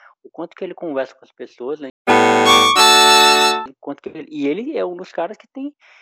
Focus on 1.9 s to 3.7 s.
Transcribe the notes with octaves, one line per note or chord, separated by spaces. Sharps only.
A2 G3 B3
C#6 D6
A3 D4 F#4 A5 E6